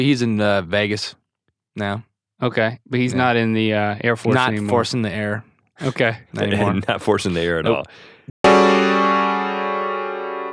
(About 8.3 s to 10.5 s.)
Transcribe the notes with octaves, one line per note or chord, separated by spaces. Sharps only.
G3 C#4 F#4 G#4 A4 D5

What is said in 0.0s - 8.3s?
He's in uh, Vegas now. Okay, but he's Yeah. not in the uh, Air Force Not anymore. forcing the air Okay. anymore. Not forcing the air at Nope. all.